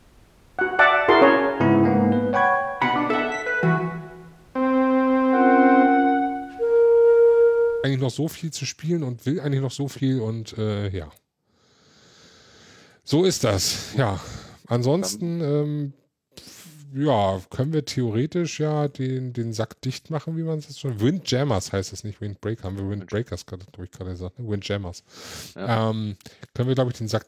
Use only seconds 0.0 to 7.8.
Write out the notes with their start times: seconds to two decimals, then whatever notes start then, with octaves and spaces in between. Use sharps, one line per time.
0.59 F#4 F#5
0.79 D5 E5 F#5 A5 D6
1.08 E4 F#4 G#4 A#4 A5 C6
1.21 C#4 C#5 A#5
1.60 G#2 C#3 B3 E4
1.84 G#2 A#3 B3
2.12 B4
2.33 C#5 F#5 G5 B5 C#6 G#6
2.82 B2 F#5 B5
2.96 D4
3.10 A4 E5 F#5
3.32 B6
3.46 B4
3.63 E3 F#4
4.55 C4
5.33 C#4 F4 A#4 F#5
6.60 A#4